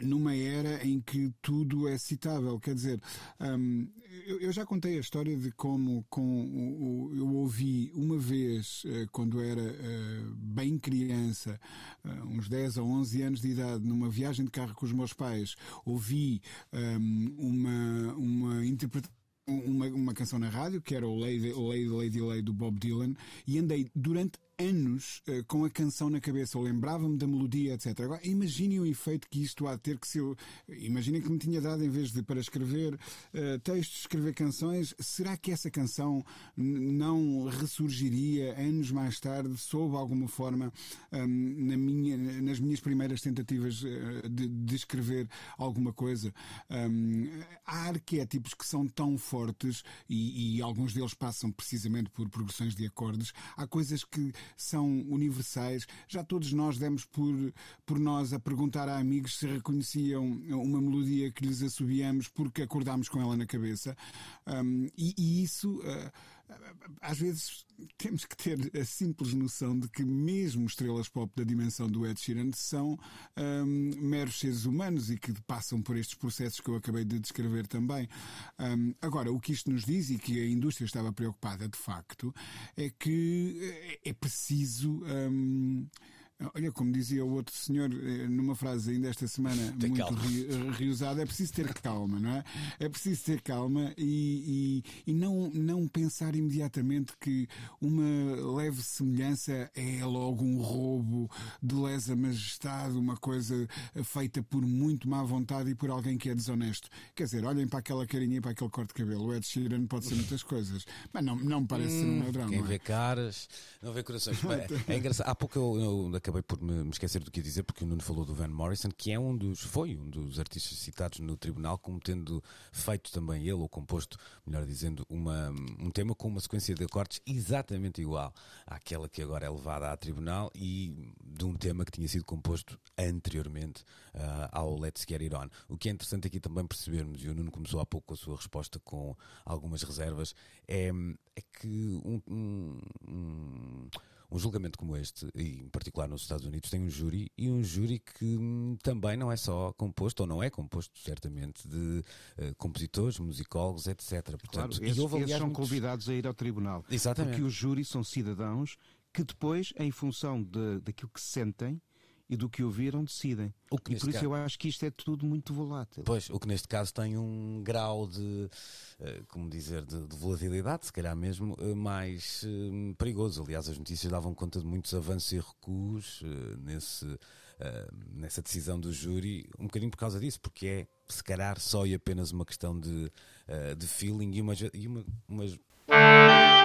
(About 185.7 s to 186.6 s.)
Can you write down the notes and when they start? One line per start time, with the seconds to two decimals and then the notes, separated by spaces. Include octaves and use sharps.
185.90 D3 A3
186.28 G4 G6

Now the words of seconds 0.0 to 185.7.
numa era em que tudo é citável. Quer dizer, um, eu, já contei a história de como com eu ouvi uma vez, eh, quando era eh, bem criança, eh, uns 10 ou 11 anos de idade, numa viagem de carro com os meus pais, ouvi ehm, uma, uma interpretação uma, uma canção na rádio, que era o Lady, Lady, Lady, Lady do Bob Dylan, e andei durante anos uh, com a canção na cabeça, eu lembrava-me da melodia, etc. Agora, imaginem o efeito que isto há de ter que se eu. Imaginem que me tinha dado, em vez de para escrever uh, textos, escrever canções, será que essa canção não ressurgiria anos mais tarde, sob alguma forma, um, na minha, nas minhas primeiras tentativas uh, de, de, escrever alguma coisa? Um, há arquétipos que são tão fortes e, e alguns deles passam precisamente por progressões de acordes. Há coisas que são universais. Já todos nós demos por, por nós a perguntar a amigos se reconheciam uma melodia que lhes assobiamos porque acordámos com ela na cabeça. Um, e, e, isso, uh, às vezes, temos que ter a simples noção de que mesmo estrelas pop da dimensão do Ed Sheeran são um, meros seres humanos e que passam por estes processos que eu acabei de descrever também. Um, agora, o que isto nos diz e que a indústria estava preocupada de facto é que é preciso preciso. Olha, como dizia o outro senhor eh, numa frase ainda esta semana Tem muito reusada, é preciso ter calma, não é? É preciso ter calma e, e, e, não, não pensar imediatamente que uma leve semelhança é logo um roubo de lesa majestade, uma coisa feita por muito má vontade e por alguém que é desonesto. Quer dizer, olhem para aquela carinha e para aquele corte de cabelo. O Ed Sheeran pode ser muitas coisas, mas não, não me parece hum, ser um hum, ladrão. Quem é? vê caras, não vê corações. é, é engraçado. Há pouco eu, eu acabei por me, me, esquecer do que ia dizer, porque o Nuno falou do Van Morrison, que é um dos, foi um dos artistas citados no tribunal, como tendo feito também ele, ou composto, melhor dizendo, uma, um tema com uma sequência de acordes exatamente igual àquela que agora é levada a tribunal e de um tema que tinha sido composto anteriormente uh, ao Let's Get It On. O que é interessante aqui também percebermos, e o Nuno começou há pouco com a sua resposta com algumas reservas, é, é que um, um, um um julgamento como este, e em particular nos Estados Unidos, tem um júri e um júri que hum, também não é só composto, ou não é composto, certamente, de uh, compositores, musicólogos, etc. Portanto, claro, esses, esses são muitos... convidados a ir ao tribunal. Exatamente. Porque os júris são cidadãos que depois, em função de, daquilo que sentem, e do que ouviram decidem. O que e por isso caso- eu acho que isto é tudo muito volátil. Pois, o que neste caso tem um grau de, eh, como dizer, de, de volatilidade, se calhar mesmo, eh, mais eh, perigoso. Aliás, as notícias davam conta de muitos avanços e recuos nesse, nessa decisão do júri, um bocadinho por causa disso, porque é, se calhar, só e apenas uma questão de, de feeling e, uma, e, uma, umas-